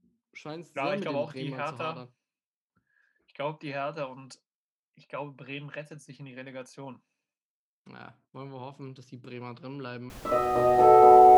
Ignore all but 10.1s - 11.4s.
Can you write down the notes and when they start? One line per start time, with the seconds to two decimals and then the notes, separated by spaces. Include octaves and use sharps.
10.25 E5
10.31 B2 D#5
10.55 B2 D#5
10.78 B2 A4
11.02 B2